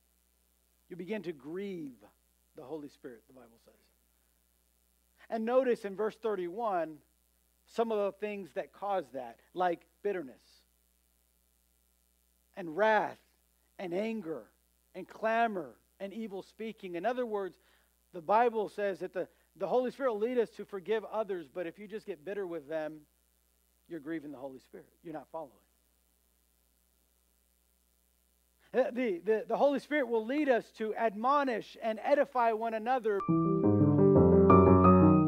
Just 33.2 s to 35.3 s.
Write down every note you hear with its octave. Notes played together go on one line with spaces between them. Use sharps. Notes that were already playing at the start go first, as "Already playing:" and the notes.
Already playing: D6
E3
G3
G#2
D3
G3
F2
G3
F#2 D6
F#2
F#3 D#6
D#3